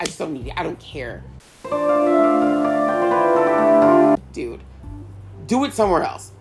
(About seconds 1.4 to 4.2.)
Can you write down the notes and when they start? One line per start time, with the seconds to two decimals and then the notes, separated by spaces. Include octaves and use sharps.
1.64 C5
1.71 D4 D5
1.89 F5
1.95 F4
2.06 E5
2.18 A3
2.24 F5
2.42 D3 F5
2.64 D4 D5
2.88 F4 G5
3.02 C5
3.11 E4 B4
3.35 D3 A4
3.47 G4
3.58 A3
3.82 D3 F4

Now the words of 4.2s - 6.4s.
dude. Do it somewhere else.